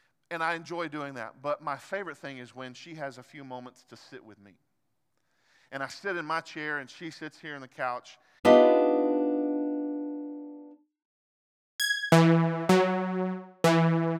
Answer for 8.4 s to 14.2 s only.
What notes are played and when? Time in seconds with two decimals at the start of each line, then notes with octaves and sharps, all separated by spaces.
8.45 B3 D4 D#4 F4 G4 D#5
11.80 G#6
12.12 E3
12.69 F#3
13.64 E3